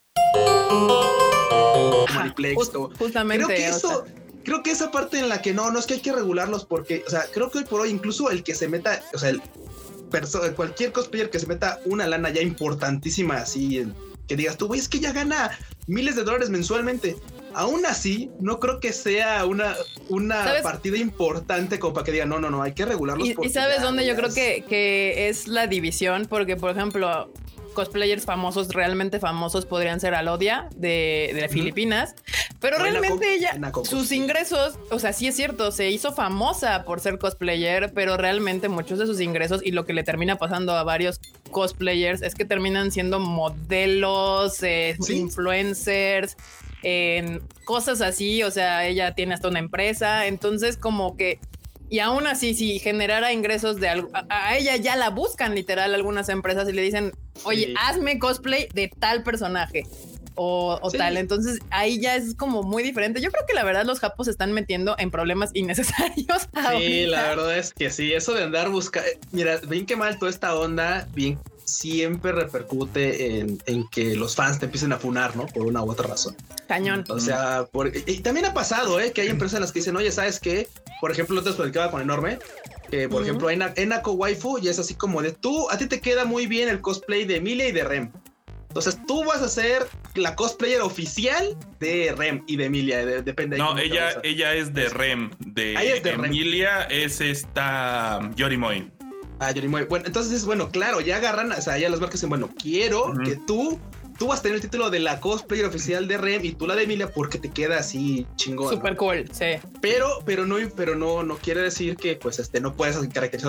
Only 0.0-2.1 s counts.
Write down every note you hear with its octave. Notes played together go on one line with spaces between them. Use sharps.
F5
G#2
G4
G#3
B3
C5
C5
D5
A#2
C3
B2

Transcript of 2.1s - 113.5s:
como Aniplex. justamente. Creo que eso... Creo que esa parte en la que no, no es que hay que regularlos porque, o sea, creo que hoy por hoy incluso el que se meta, o sea, el cualquier cosplayer que se meta una lana ya importantísima así, que digas tú, güey, es que ya gana miles de dólares mensualmente. Aún así, no creo que sea una, una partida importante como para que diga, no, no, no, hay que regularlos. Y, y sabes dónde yo creo que, que es la división, porque por ejemplo, cosplayers famosos, realmente famosos, podrían ser Alodia de, de Filipinas, Pero realmente ella, sus ingresos, o sea, sí es cierto, se hizo famosa por ser cosplayer, pero realmente muchos de sus ingresos y lo que le termina pasando a varios cosplayers es que terminan siendo modelos, eh, influencers, en cosas así. O sea, ella tiene hasta una empresa. Entonces, como que y aún así, si generara ingresos de algo, a, ella ya la buscan literal algunas empresas y le dicen, oye, hazme cosplay de tal personaje o, tal. Entonces ahí ya es como muy diferente. Yo creo que la verdad los japos se están metiendo en problemas innecesarios. Sí, la verdad es que sí, eso de andar buscando, mira, bien que mal toda esta onda, bien siempre repercute en, que los fans te empiecen a funar, ¿no? Por una u otra razón. Cañón. O sea, y también ha pasado, ¿eh? Que hay empresas en las que dicen, oye, ¿sabes qué? Por ejemplo, te explicaba con Enorme, que por ejemplo, en Enako Waifu y es así como de tú, a ti te queda muy bien el cosplay de Emilia y de Rem. Entonces tú vas a ser la cosplayer oficial de Rem y de Emilia, depende. No, ella, ella es de Rem, de, Emilia es esta Yorimoy. Ah, Yorimoy. Bueno, entonces, bueno, claro, ya agarran, o sea, ya las marcas dicen, bueno, quiero que tú tú vas a tener el título de la cosplayer oficial de Rem y tú la de Emilia porque te queda así chingón. Super cool, sí. Pero, pero no, pero no, no quiere decir que pues este no puedes caracterizar a